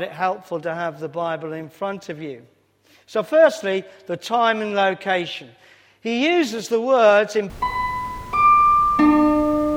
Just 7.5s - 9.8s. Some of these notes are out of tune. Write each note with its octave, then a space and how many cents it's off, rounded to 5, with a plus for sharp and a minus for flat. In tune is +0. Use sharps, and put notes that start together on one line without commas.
B5 +20
D6 +20
D4 +40